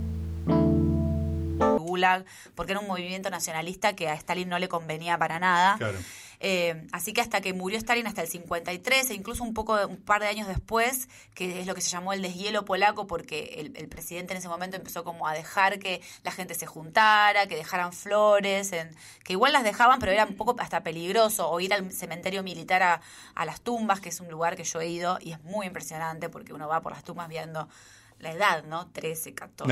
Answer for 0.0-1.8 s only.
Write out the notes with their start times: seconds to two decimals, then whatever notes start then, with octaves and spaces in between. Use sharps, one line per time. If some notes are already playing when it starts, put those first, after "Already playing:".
Already playing: E2 E3 A3
0.47 E2 D3 A3 E4
1.60 A3 C4 A4 D5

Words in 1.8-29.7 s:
Gulag, porque era un movimiento nacionalista que a Stalin no le convenía para nada. Claro. Eh, así que hasta que murió Stalin, hasta el 53, e incluso un poco, un par de años después, que es lo que se llamó el deshielo polaco, porque el, presidente en ese momento empezó como a dejar que la gente se juntara, que dejaran flores, en, que igual las dejaban, pero era un poco hasta peligroso, o ir al cementerio militar a, a las tumbas, que es un lugar que yo he ido y es muy impresionante porque uno va por las tumbas viendo la edad, ¿no? 13, 14.